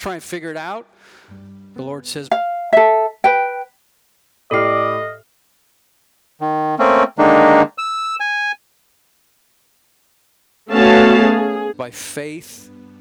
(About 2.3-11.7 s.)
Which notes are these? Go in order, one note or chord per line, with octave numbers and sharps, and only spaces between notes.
F5
A4 E5
B4 G5
A2 G4 A4 D5 D#5 F6 C7
D#3
A3 A#3 C4 C#4
D3 D#3 G#3 A#3 D4 D#4
E6
G#5
A3 B3 C#4 F#4 F5 A5
G#4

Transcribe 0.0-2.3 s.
try and figure it out. The Lord says,